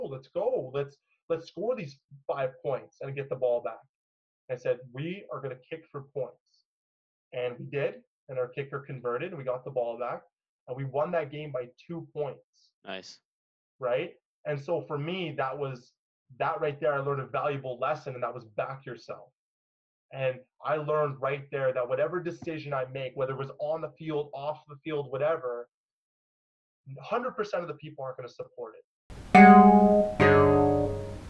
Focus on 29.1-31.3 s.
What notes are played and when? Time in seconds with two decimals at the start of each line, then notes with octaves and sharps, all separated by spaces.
29.35 G3 G#3 F#5
30.20 G2 D3 D#4 G#4 C#5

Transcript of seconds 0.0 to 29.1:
Let's go. Let's let's score these five points and get the ball back. I said, We are gonna kick for points. And we did, and our kicker converted and we got the ball back. And we won that game by two points. Nice. Right? And so for me, that was that right there, I learned a valuable lesson, and that was back yourself. And I learned right there that whatever decision I make, whether it was on the field, off the field, whatever, 100% of the people aren't going to support it.